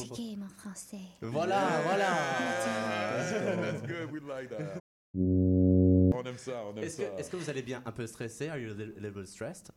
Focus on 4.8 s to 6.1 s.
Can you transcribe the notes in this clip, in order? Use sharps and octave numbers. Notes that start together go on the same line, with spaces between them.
F#2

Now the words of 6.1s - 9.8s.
On aime ça, on aime Est-ce ça. que, est-ce que vous allez bien, un peu stressé? Are you a little, little stressed?